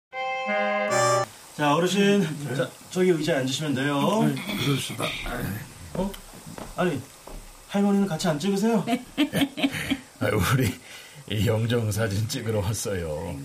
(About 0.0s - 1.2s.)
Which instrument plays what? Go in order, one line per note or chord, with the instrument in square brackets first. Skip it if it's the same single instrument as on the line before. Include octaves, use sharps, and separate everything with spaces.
[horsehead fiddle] C5 G5
[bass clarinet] G#3
[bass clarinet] B2 [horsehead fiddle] C#4 G4 [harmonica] D5